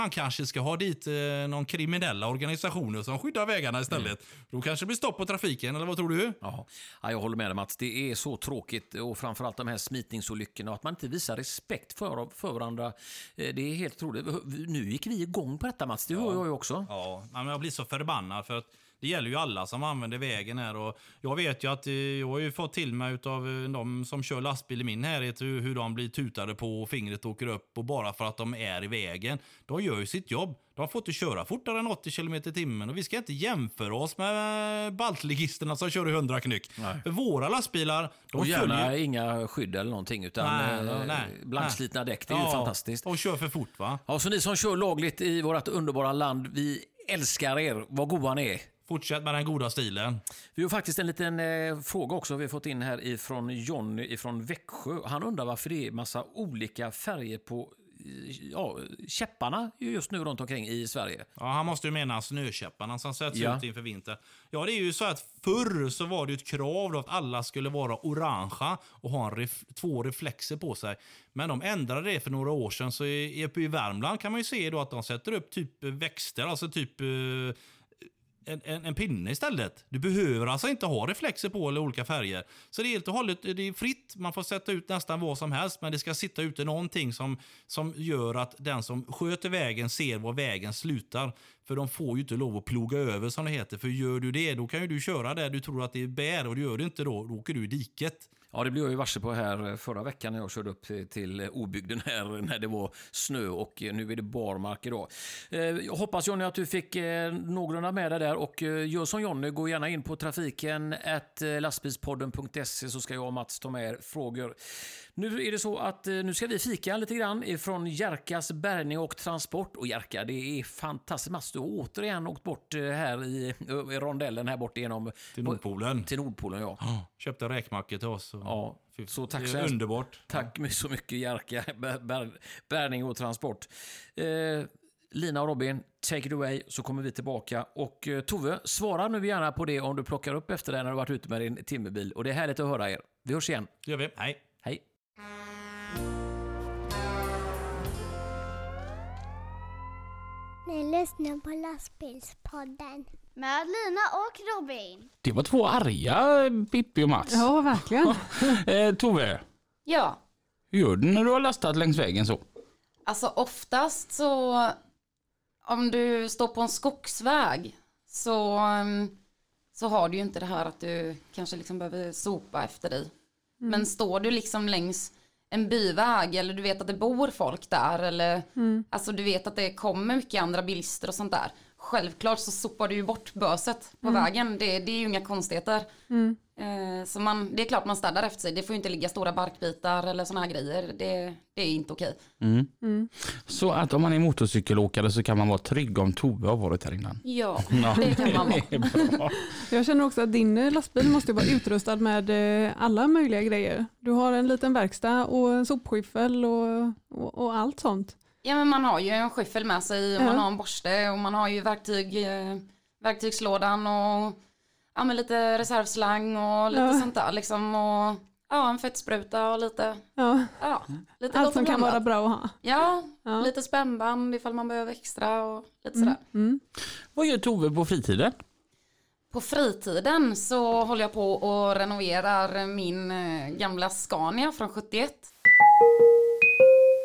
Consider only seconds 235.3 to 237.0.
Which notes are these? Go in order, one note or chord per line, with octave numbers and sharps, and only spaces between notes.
B6
G#5
A#4
A#4
D#7
C5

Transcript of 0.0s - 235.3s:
Man kanske ska ha dit eh, någon kriminella organisationer som skyddar vägarna istället. Då kanske det blir stopp på trafiken, eller vad tror du? Ja, ja, jag håller med dig Mats. Det är så tråkigt och framförallt de här smitningsolyckorna och att man inte visar respekt för, för varandra. Eh, Det är helt otroligt. Nu gick vi igång på detta Mats, det hör jag ju också. Ja, men jag blir så förbannad för att det gäller ju alla som använder vägen här. Och jag vet ju att eh, jag har ju fått till mig av de som kör lastbil i min närhet hur, hur de blir tutade på och fingret åker upp och bara för att de är i vägen. De gör ju sitt jobb. De får inte köra fortare än 80 km i timmen och vi ska inte jämföra oss med eh, baltligisterna som kör i 100 knyck. För våra lastbilar, de Och gärna följer... inga skydd eller någonting utan Nej, eh, nej, blankslitna nej. däck. Det är ju Ja, fantastiskt. Och kör för fort va? Ja, så ni som kör lagligt i vårt underbara land, vi älskar er. Vad goa ni är. Fortsätt med den goda stilen. Vi har faktiskt en liten eh, fråga också vi har fått in här ifrån Jonny ifrån Växjö. Han undrar varför det är massa olika färger på eh, ja, käpparna just nu runt omkring i Sverige. Ja, han måste ju mena snökäpparna som sätts Ja. ut inför vintern. Ja, det är ju så att förr så var det ett krav att alla skulle vara orangea och ha ref två reflexer på sig. Men de ändrade det för några år sedan, så i, i Värmland kan man ju se då att de sätter upp typ växter, alltså typ eh, en, en, en pinne istället. Du behöver alltså inte ha reflexer på eller olika färger. Så det är helt och hållet det är fritt. Man får sätta ut nästan vad som helst, men det ska sitta ute någonting som, som gör att den som sköter vägen ser var vägen slutar. För de får ju inte lov att ploga över som det heter. För gör du det, då kan ju du köra där du tror att det är bär och det gör du inte då. Då åker du i diket. Ja, det blev jag ju varse på här förra veckan när jag körde upp till- obygden här när det var snö och nu är det barmark idag. Eh, Jag hoppas Jonny att du fick eh, någorlunda med dig där och eh, gör som Jonny, gå gärna in på trafiken eh, lastbilspodden.se så ska jag och Mats ta med er frågor. Nu är det så att eh, nu ska vi fika lite grann ifrån Jerkas bärgning och transport. Och Jerka, det är fantastiskt. Mats, du har återigen åkt bort eh, här i, i rondellen här bort genom... Till Nordpolen. Till Nordpolen, ja. Köpte räkmackor till oss. och- Ja, så tack det så är hemskt. Underbart. Tack så mycket Jerka, bär, bär, bärgning och transport. Eh, Lina och Robin, take it away så kommer vi tillbaka. Och eh, Tove, svara nu gärna på det om du plockar upp efter det när du varit ute med din timmerbil. Och det är härligt att höra er. Vi hörs igen. Det gör vi. Hej. Hej! Ni lyssnar på lastbilspodden. Med Lina och Robin. Det var två arga Pippi och Mats. Ja, verkligen. Eh, Tove, Ja, hur gör du när du har lastat längs vägen så? alltså oftast så om du står på en skogsväg så, um, så har du ju inte det här att du kanske liksom behöver sopa efter dig. Men står du liksom längs en byväg eller du vet att det bor folk där eller alltså du vet att det kommer mycket andra bilister och sånt där. Självklart så sopar du ju bort böset på vägen, det, det är ju inga konstigheter. Eh, så man, det är klart man städar efter sig, det får ju inte ligga stora barkbitar eller såna här grejer, det, det är inte okej. Så att om man är motorcykelåkare så kan man vara trygg om Tove har varit här innan. Ja, det kan man vara. Jag känner också att din eh, lastbil måste vara utrustad med eh, alla möjliga grejer. Du har en liten verkstad och en sopskyffel och, och, och allt sånt. Ja men man har ju en skyffel med sig och Ja. man har en borste och man har ju verktyg, eh, verktygslådan och ja, men lite reservslang och lite Ja. sånt där liksom. Och, ja, en fettspruta och lite, Ja, ja, lite allt som kan vara bra att ha. Ja, Ja. lite spännband ifall man behöver extra och lite sådär. Vad gör Tove på fritiden? På fritiden så håller jag på och renoverar min eh, gamla Scania från 71.